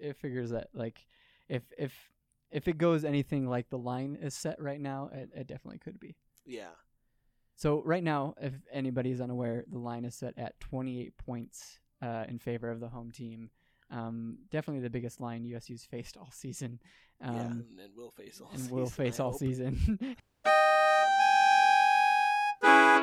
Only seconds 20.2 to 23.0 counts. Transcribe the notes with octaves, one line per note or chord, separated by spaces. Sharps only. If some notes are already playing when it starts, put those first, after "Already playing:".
D#5 G5
G#5
C#4 E4 G#4 B4